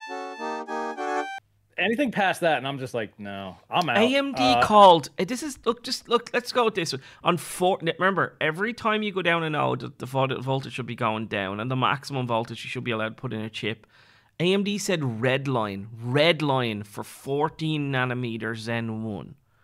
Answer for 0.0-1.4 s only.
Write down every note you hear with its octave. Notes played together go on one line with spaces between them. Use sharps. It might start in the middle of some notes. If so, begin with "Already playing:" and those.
Already playing: A5
C#4 F#4 A4
A#3 D#4 G4
A#3 D#4 G4 G#5
D4 F#4 A4 G5
G#5
G5